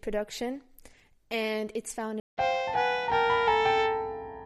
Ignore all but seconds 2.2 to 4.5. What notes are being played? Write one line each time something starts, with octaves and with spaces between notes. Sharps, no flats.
C5 F5 G5
A5
B4 F#5 G#5
A#5
A#4 G5 A5
A5 B5
A4 G#5 A#5
G5 A5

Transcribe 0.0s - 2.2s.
production, and it's found